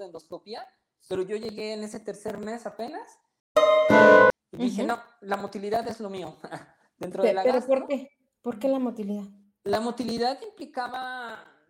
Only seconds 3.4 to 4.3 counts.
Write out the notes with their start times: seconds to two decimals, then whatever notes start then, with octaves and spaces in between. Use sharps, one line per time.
3.56 D#5 C6
3.90 G#3 A3 D4 B4 C5